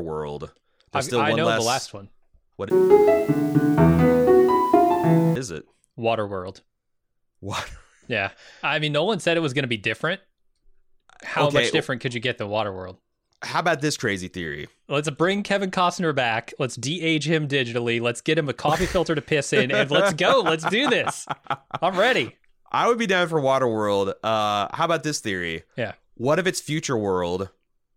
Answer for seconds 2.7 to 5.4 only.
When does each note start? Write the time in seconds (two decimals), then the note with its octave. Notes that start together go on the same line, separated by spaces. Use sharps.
2.71 F#3
2.90 G#4
3.07 E5
3.28 D3
3.55 D3
3.78 E2
3.99 B3
4.27 F#4
4.48 B5
4.73 F4
4.90 A5
5.04 E3